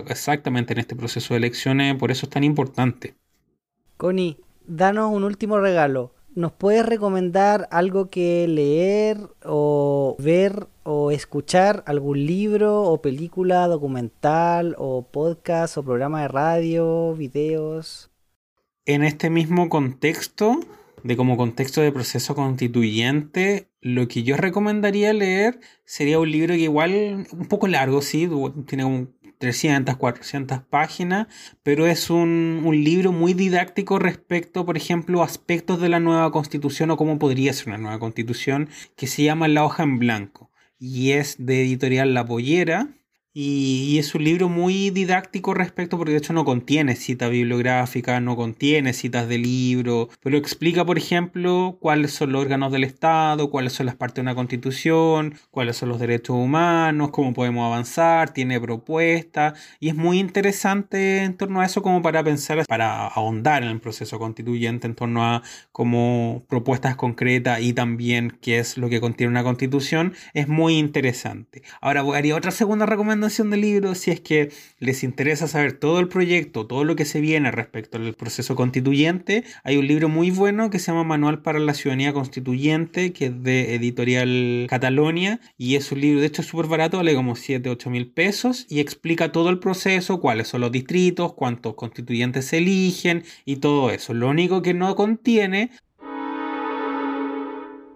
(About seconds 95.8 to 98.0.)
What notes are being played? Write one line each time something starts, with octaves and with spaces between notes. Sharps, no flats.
C#4 D#4 G#4 A4 B4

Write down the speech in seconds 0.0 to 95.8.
exactamente en este proceso de elecciones, por eso es tan importante. Connie, danos un último regalo. ¿Nos puedes recomendar algo que leer o ver o escuchar? ¿Algún libro o película, documental o podcast o programa de radio, videos? En este mismo contexto, de como contexto de proceso constituyente, lo que yo recomendaría leer sería un libro que igual un poco largo, sí, tiene un 300, 400 páginas, pero es un, un, libro muy didáctico respecto, por ejemplo, aspectos de la nueva constitución o cómo podría ser una nueva constitución, que se llama La hoja en blanco y es de editorial La Pollera y, es un libro muy didáctico respecto, porque de hecho no contiene cita bibliográfica, no contiene citas de libro, pero explica, por ejemplo, cuáles son los órganos del Estado, cuáles son las partes de una constitución, cuáles son los derechos humanos, cómo podemos avanzar, tiene propuestas, y es muy interesante en torno a eso como para pensar, para ahondar en el proceso constituyente en torno a como propuestas concretas y también qué es lo que contiene una constitución, es muy interesante. Ahora haría otra segunda recomendación del libro si es que les interesa saber todo el proyecto, todo lo que se viene respecto al proceso constituyente. Hay un libro muy bueno que se llama Manual para la Ciudadanía Constituyente, que es de editorial Catalonia, y es un libro, de hecho, súper barato, vale como 7, 8 mil pesos, y explica todo el proceso, cuáles son los distritos, cuántos constituyentes se eligen y todo eso. Lo único que no contiene,